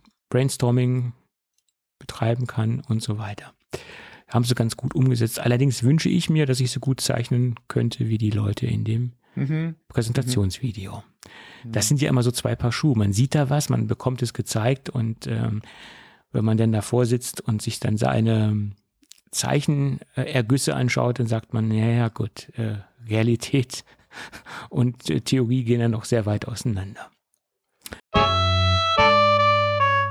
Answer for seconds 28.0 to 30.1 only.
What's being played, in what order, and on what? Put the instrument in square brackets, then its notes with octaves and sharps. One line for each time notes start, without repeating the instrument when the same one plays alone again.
[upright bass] F#2 [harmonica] G#4 C#5 E5
[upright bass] G#2 [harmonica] A4 D5
[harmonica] D5
C#5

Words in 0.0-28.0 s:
Brainstorming betreiben kann und so weiter. Haben sie ganz gut umgesetzt. Allerdings wünsche ich mir, dass ich so gut zeichnen könnte wie die Leute in dem mhm. Präsentationsvideo. Mhm. Das sind ja immer so zwei Paar Schuhe. Man sieht da was, man bekommt es gezeigt und ähm, wenn man dann davor sitzt und sich dann seine Zeichenergüsse anschaut, dann sagt man, ja, ja, gut, äh, Realität und äh, Theorie gehen ja noch sehr weit auseinander.